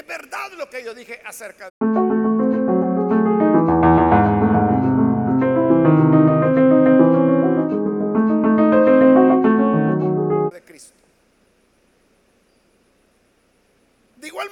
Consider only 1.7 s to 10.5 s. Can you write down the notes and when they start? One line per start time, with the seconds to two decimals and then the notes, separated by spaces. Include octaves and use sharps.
1.81 A3
1.96 F#4
2.10 A3
2.24 A3
2.39 C4
2.53 C4
2.68 F#3
2.82 F#3
2.96 G#4
3.11 A3
3.25 G#4
3.40 D#4
3.54 E3
3.68 E2
3.83 E2
3.98 E2
4.12 G#2
4.26 G#2
4.41 A3
4.54 G#2
4.69 C3
4.83 C3
4.98 A3
5.12 C3
5.27 C3
5.41 C4
5.56 E4
5.70 E3
5.85 D#3
5.99 C3
6.13 D#4
6.28 D#4
6.42 C4
6.57 C4
6.71 D#4
6.86 C4
6.99 E3
7.14 C#4
7.28 C#4
7.43 F#4
7.57 D#4
7.72 G#3
7.86 G#3
8.00 G#3
8.15 A3
8.29 D#4
8.44 A3
8.58 D#4
8.72 C5
8.87 C4
9.01 C4
9.16 F#4
9.30 F#4
9.44 A3
9.58 C#4
9.73 D#3
9.87 F#3
10.02 F#3
10.17 G#4
10.30 G#4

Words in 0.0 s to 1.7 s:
verdad lo que yo dije acerca